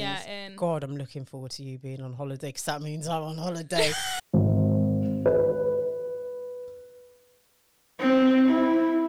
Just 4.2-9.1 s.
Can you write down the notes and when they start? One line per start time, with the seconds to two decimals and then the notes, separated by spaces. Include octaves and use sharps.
4.33 G#1
5.26 B4
8.00 C4
8.50 E4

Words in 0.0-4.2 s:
yeah, and God, I'm looking forward to you being on holiday because that means I'm on holiday.